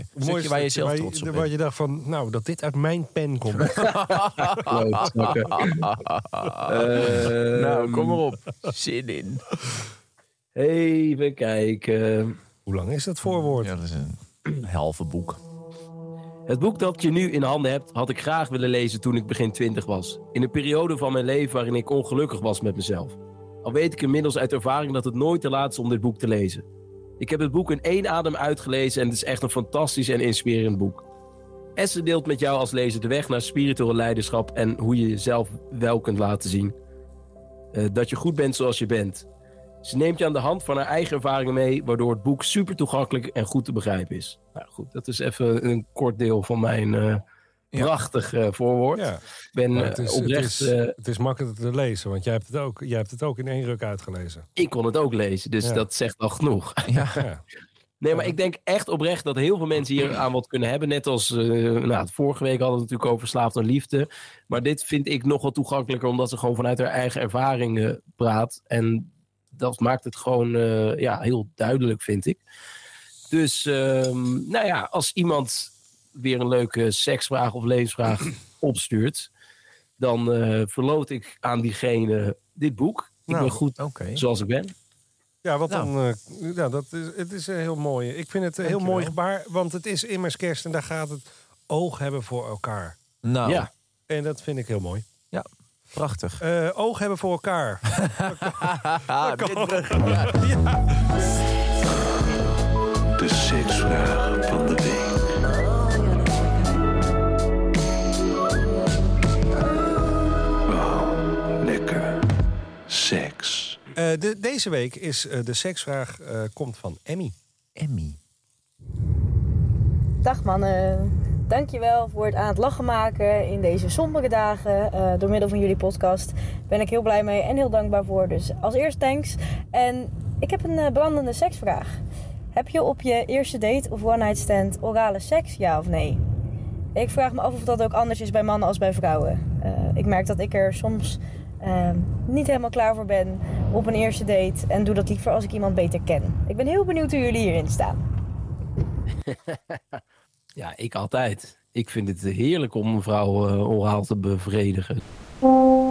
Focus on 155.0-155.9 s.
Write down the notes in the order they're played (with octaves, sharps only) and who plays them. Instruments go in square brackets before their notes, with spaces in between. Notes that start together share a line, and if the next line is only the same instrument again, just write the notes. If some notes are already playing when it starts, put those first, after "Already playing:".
[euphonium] C4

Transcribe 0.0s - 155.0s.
Een Mooi stukje waar je zelf trots op Waar bent. je dacht van, nou, dat dit uit mijn pen komt. Ehm, Nou, kom maar op. Zin in. Even kijken. Hoe lang is dat voorwoord? Ja, dat is een halve boek. Het boek dat je nu in handen hebt, had ik graag willen lezen toen ik begin twintig was. In een periode van mijn leven waarin ik ongelukkig was met mezelf. Al weet ik inmiddels uit ervaring dat het nooit te laat is om dit boek te lezen. Ik heb het boek in één adem uitgelezen en het is echt een fantastisch en inspirerend boek. Esther deelt met jou als lezer de weg naar spiritueel leiderschap en hoe je jezelf wel kunt laten zien. Eh, dat je goed bent zoals je bent. Ze neemt je aan de hand van haar eigen ervaringen mee, waardoor het boek super toegankelijk en goed te begrijpen is. Nou goed, dat is even een kort deel van mijn eh. Prachtig eh, voorwoord. Ja. Ben Maar eh, het, is, oprecht, het, is, eh, het is makkelijk te lezen, want jij hebt het ook, jij hebt het ook in één ruk uitgelezen. ik kon het ook lezen, dus Ja. dat zegt al genoeg. Ja. Ja. Nee, maar ik denk echt oprecht dat heel veel mensen hier aan wat kunnen hebben. Net als, eh, nou, vorige week hadden we het natuurlijk over verslaafd aan liefde. Maar dit vind ik nog wel toegankelijker, omdat ze gewoon vanuit haar eigen ervaringen praat. En dat maakt het gewoon eh, ja, heel duidelijk, vind ik. Dus, ehm, nou ja, als iemand weer een leuke seksvraag of levensvraag opstuurt, dan eh verloot ik aan diegene dit boek. Ik Nou, ben goed Oké. zoals ik ben. Ja, wat Nou. dan, eh, ja, dat is, het is een heel mooi. Ik vind het een heel mooi gebaar, want het is immers kerst en daar gaat het oog hebben voor elkaar. Nou, Ja. En dat vind ik heel mooi. prachtig. Eh, oog hebben voor elkaar. De seksvraag van Seks. Eh, de, deze week is eh, de seksvraag eh, komt van Emmy. Emmy. Dag mannen. Dankjewel voor het aan het lachen maken in deze sombere dagen. eh, door middel van jullie podcast. Ben ik heel blij mee en heel dankbaar voor. Dus als eerst thanks. En ik heb een brandende seksvraag. Heb je op je eerste date of one night stand orale seks, ja of nee? Ik vraag me af of dat ook anders is bij mannen als bij vrouwen. Eh, ik merk dat ik er soms eh, niet helemaal klaar voor ben op een eerste date. En doe dat liever als ik iemand beter ken. Ik ben heel benieuwd hoe jullie hierin staan. Ja, ik altijd. Ik vind het heerlijk om een vrouw eh, oraal te bevredigen.